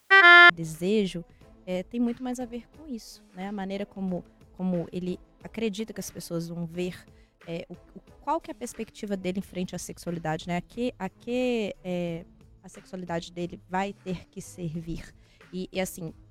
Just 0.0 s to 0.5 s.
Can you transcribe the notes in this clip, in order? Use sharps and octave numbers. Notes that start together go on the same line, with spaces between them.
G4
F4